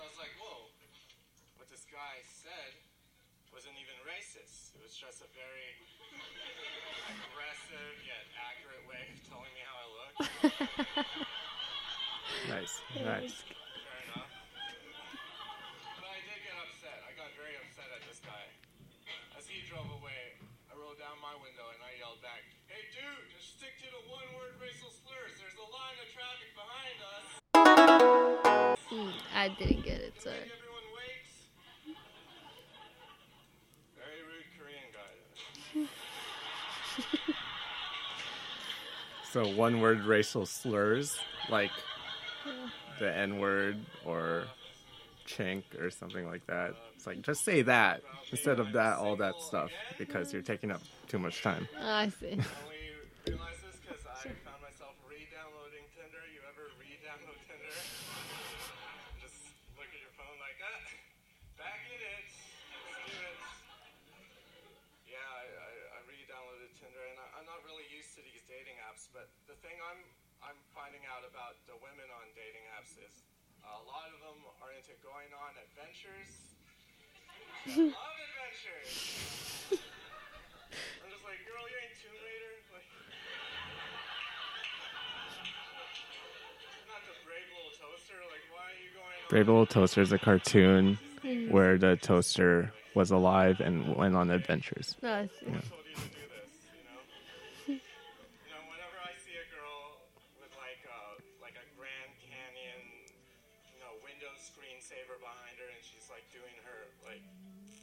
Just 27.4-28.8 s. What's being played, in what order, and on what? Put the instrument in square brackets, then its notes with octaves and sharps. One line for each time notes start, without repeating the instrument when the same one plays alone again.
[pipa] E4 G#4
D#4 F#4
C#4 E4
C#4 E4
B3
B2 G#3 B3